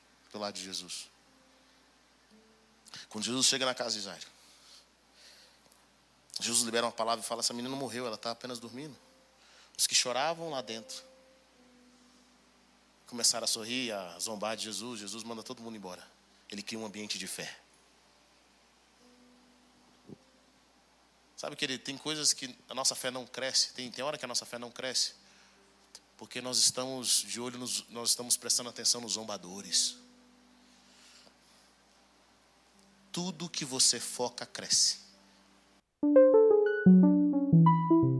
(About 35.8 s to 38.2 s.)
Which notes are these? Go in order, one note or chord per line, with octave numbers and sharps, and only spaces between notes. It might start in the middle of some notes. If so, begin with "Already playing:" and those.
D4
C5
A4
G#4
F#6
F#3
D4
C#4
E3
B5
E4
C3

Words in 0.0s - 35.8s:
do lado de Jesus. Quando Jesus chega na casa de Jairo, Jesus libera uma palavra e fala: essa menina não morreu, ela está apenas dormindo. Os que choravam lá dentro começaram a sorrir, a zombar de Jesus. Jesus manda todo mundo embora. Ele cria um ambiente de fé. Sabe que ele tem coisas que a nossa fé não cresce, tem, tem hora que a nossa fé não cresce, porque nós estamos de olho, nos, nós estamos prestando atenção nos zombadores. Tudo que você foca cresce.